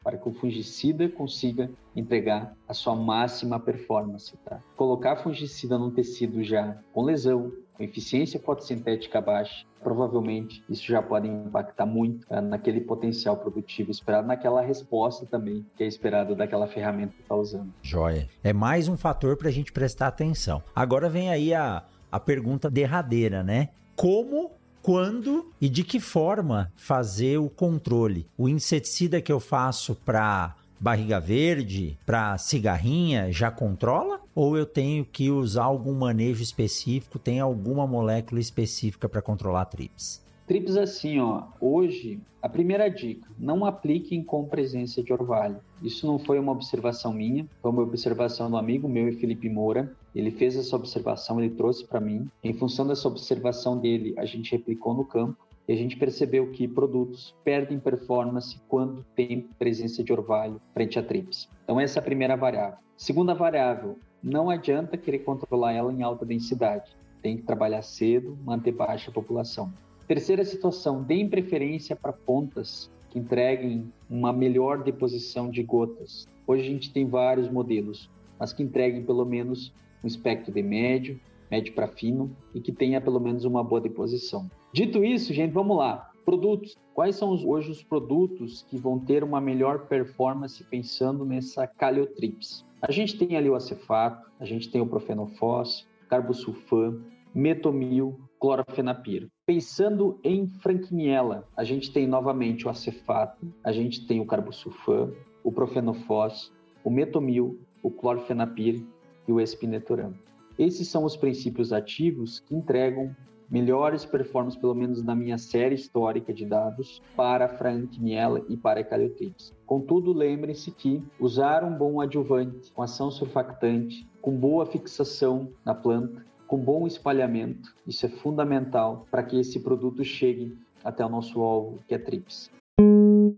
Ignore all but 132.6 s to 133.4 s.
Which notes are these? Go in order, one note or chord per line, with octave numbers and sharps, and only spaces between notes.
G#3